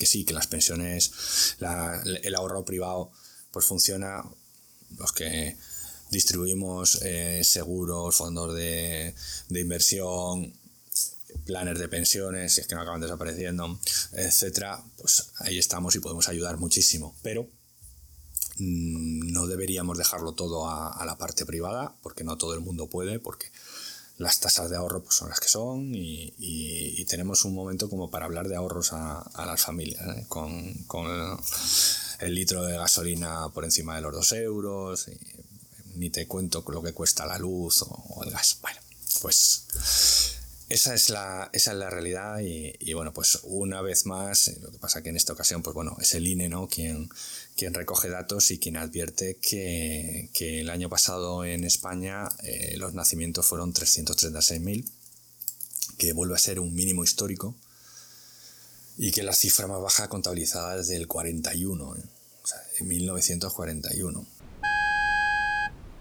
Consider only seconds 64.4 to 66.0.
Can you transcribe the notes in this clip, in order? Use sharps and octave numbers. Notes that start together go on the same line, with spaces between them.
G#5 G6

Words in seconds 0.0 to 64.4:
que sí, que las pensiones, el ahorro privado, pues funciona. Los que distribuimos eh, seguros, fondos de, de inversión, planes de pensiones, si es que no acaban desapareciendo, etcétera, pues ahí estamos y podemos ayudar muchísimo. Pero mm, no deberíamos dejarlo todo a, la parte privada, porque no todo el mundo puede, porque las tasas de ahorro pues, son las que son y, tenemos un momento como para hablar de ahorros a, las familias, ¿eh? con, el, litro de gasolina por encima de los dos euros, y ni te cuento lo que cuesta la luz o el gas. Bueno, pues esa es la, esa es la realidad y, bueno, pues una vez más, eh, lo que pasa que en esta ocasión, pues bueno, es el INE, ¿no? Quien, quien recoge datos y quien advierte que, el año pasado en España eh, los nacimientos fueron 336.000, que vuelve a ser un mínimo histórico y que la cifra más baja contabilizada es del 41, ¿eh? o sea, de 1941.